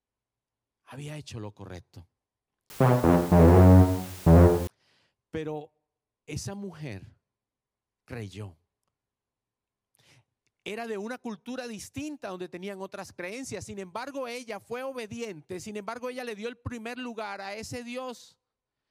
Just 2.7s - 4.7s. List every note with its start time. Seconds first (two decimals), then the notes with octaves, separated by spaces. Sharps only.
2.80 C3
2.85 B2
3.03 E2
3.08 F2
3.32 F2
3.39 E2
3.47 F2
3.54 F#2
4.26 E2
4.36 F2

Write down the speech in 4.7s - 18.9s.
Pero esa mujer creyó. Era de una cultura distinta donde tenían otras creencias. Sin embargo, ella fue obediente. Sin embargo, ella le dio el primer lugar a ese Dios